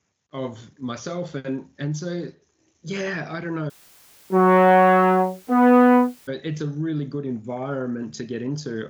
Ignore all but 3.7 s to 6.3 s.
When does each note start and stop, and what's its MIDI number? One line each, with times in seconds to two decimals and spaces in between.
4.33 5.32 54
5.50 6.03 59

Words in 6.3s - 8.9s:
It's a really good environment to get into.